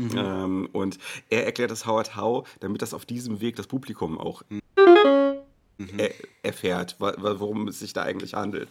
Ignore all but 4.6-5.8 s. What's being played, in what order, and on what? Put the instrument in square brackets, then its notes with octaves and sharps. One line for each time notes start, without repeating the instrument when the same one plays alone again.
[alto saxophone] G4
F4
G#4
C#4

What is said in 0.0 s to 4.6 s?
Ähm, und er erklärt das Howard Howe, damit das auf diesem Weg das Publikum auch